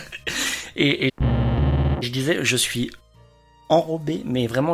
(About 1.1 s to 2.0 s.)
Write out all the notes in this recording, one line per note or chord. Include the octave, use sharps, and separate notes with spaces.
C2 A#2
D2 C3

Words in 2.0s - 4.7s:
je disais, je suis enrobé, mais vraiment,